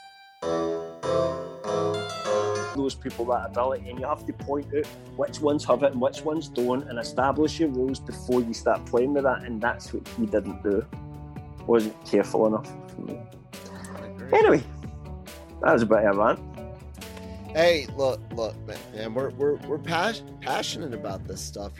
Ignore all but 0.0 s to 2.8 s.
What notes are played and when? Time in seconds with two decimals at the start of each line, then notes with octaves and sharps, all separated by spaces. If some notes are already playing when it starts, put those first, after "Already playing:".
Already playing: G5
0.43 E2 E3
1.03 F2 C3 E3
1.64 G#2 E3
1.94 F5
2.10 E5
2.25 G#2 F3 C#5
2.55 F4